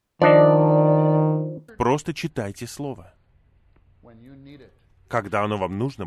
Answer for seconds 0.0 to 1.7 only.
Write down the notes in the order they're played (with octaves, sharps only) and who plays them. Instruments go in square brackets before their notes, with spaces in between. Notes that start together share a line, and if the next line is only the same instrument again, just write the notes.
[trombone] D#3 [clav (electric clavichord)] F3 D4 D#5 [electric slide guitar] D5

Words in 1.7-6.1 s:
просто читайте Слово. Когда оно вам нужно